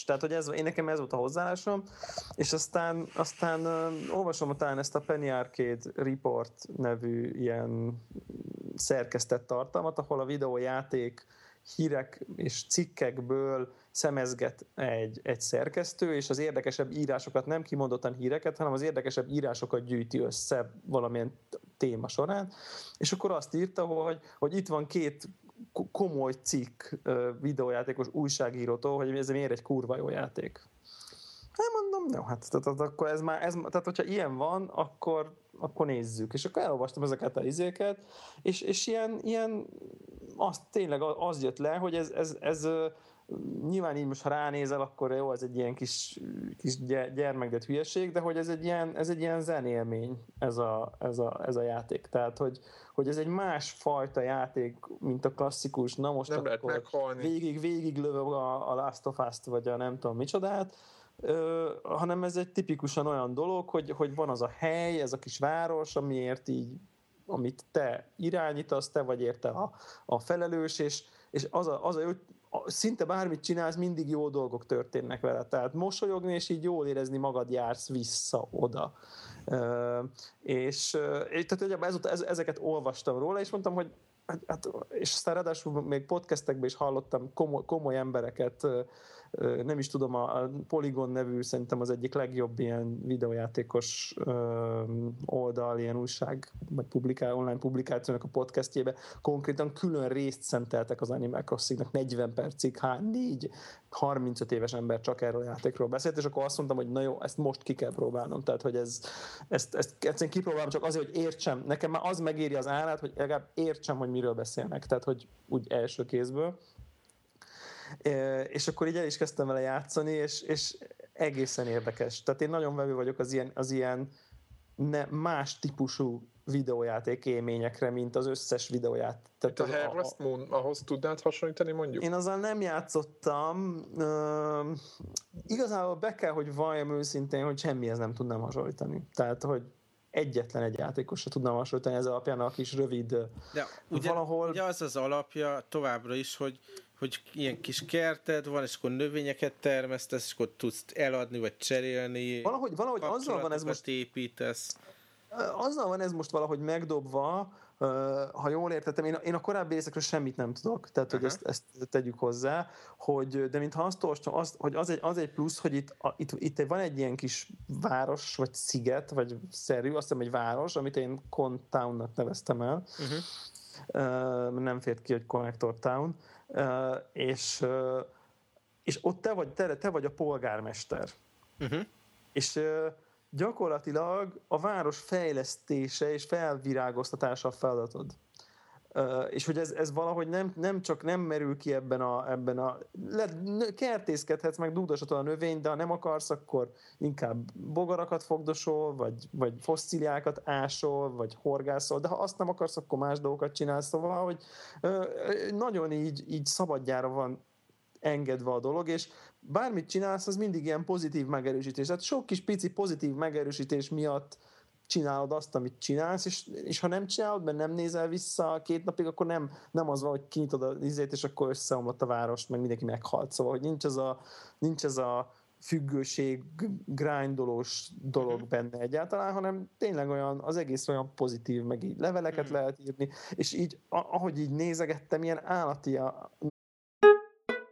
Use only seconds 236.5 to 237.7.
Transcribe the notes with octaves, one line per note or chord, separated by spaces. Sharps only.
G#4
B4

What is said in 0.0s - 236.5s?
Tehát, hogy ez, én nekem ez volt a hozzáállásom, és aztán, aztán uh, olvasom talán ezt a Penny Arcade Report nevű ilyen szerkesztett tartalmat, ahol a videójáték hírek és cikkekből szemezget egy, egy szerkesztő, és az érdekesebb írásokat, nem kimondottan híreket, hanem az érdekesebb írásokat gyűjti össze valamilyen téma során, és akkor azt írta, hogy, hogy itt van két komoly cikk videójátékos újságírótól, hogy ez miért egy kurva jó játék. Hát mondom, jó, hát tehát, tehát, akkor ez már, ez, tehát hogyha ilyen van, akkor, akkor nézzük. És akkor elolvastam ezeket a izéket, és, és ilyen, ilyen az tényleg az jött le, hogy ez, ez, ez nyilván így most ha ránézel, akkor jó, ez egy ilyen kis, kis gyermekdet hülyeség, de hogy ez egy ilyen, ez egy ilyen zenélmény ez a, ez a, ez a játék. Tehát, hogy, hogy ez egy más fajta játék, mint a klasszikus, na most nem akkor végig, végig lövöm a, a Last of Us-t, vagy a nem tudom micsodát, Ö, hanem ez egy tipikusan olyan dolog, hogy, hogy van az a hely, ez a kis város, amiért így amit te irányítasz, te vagy érte a, a felelős, és, és az a, az a jó, szinte bármit csinálsz, mindig jó dolgok történnek vele. Tehát mosolyogni, és így jól érezni magad jársz vissza oda. Uh, és, és tehát ez, ez, ezeket olvastam róla, és mondtam, hogy hát, hát, és aztán ráadásul még podcastekben is hallottam komoly, komoly embereket nem is tudom, a Polygon nevű szerintem az egyik legjobb ilyen videójátékos oldal, ilyen újság, vagy publikál, online publikációnak a podcastjébe. Konkrétan külön részt szenteltek az Animal Crossingnak 40 percig, hát négy 35 éves ember csak erről a játékról beszélt, és akkor azt mondtam, hogy na jó, ezt most ki kell próbálnom, tehát hogy ez, ezt, ezt egyszerűen kipróbálom csak azért, hogy értsem, nekem már az megéri az állát, hogy legalább értsem, hogy miről beszélnek, tehát hogy úgy első kézből, és akkor így el is kezdtem vele játszani, és, és egészen érdekes. Tehát én nagyon vevő vagyok az ilyen, az ilyen ne, más típusú videójáték élményekre, mint az összes videójáték. Tehát a Harvest Moon, ahhoz tudnád hasonlítani mondjuk? Én azzal nem játszottam. Uh, igazából be kell, hogy valljam őszintén, hogy semmihez nem tudnám hasonlítani. Tehát, hogy egyetlen egy játékosra tudnám hasonlítani ez alapján a kis rövid De ugye, valahol... ugye az az alapja továbbra is, hogy hogy ilyen kis kerted van, és akkor növényeket termesztesz, és akkor tudsz eladni, vagy cserélni. Valahogy, valahogy azzal van ez most... építesz. Azzal van ez most valahogy megdobva, ha jól értettem, én, én a korábbi részekről semmit nem tudok, tehát hogy ezt, ezt tegyük hozzá, hogy, de mintha azt olvastam, az, hogy az egy, az egy plusz, hogy itt, a, itt, itt van egy ilyen kis város, vagy sziget, vagy szerű, azt hiszem egy város, amit én Contownnak neveztem el, uh-huh. uh, nem fért ki, hogy Connector Town, és, és ott te vagy, te, te vagy a polgármester. Uh-huh. És gyakorlatilag a város fejlesztése és felvirágoztatása a feladatod. És hogy ez, ez valahogy nem, nem csak nem merül ki ebben a, ebben a le, kertészkedhetsz meg dúdosatod a növény, de ha nem akarsz, akkor inkább bogarakat fogdosol, vagy, vagy fosszíliákat ásol, vagy horgászol, de ha azt nem akarsz, akkor más dolgokat csinálsz, szóval, hogy nagyon így, így szabadjára van engedve a dolog, és bármit csinálsz, az mindig ilyen pozitív megerősítés. Tehát sok kis pici pozitív megerősítés miatt csinálod azt, amit csinálsz, és, és ha nem csinálod, mert nem nézel vissza két napig, akkor nem, nem az van, hogy kinyitod a izét, és akkor összeomlott a város, meg mindenki meghalt. Szóval, hogy nincs ez a, nincs ez a függőség, grindolós dolog uh-huh. benne egyáltalán, hanem tényleg olyan, az egész olyan pozitív, meg így leveleket uh-huh. lehet írni, és így, ahogy így nézegettem, ilyen állati, a,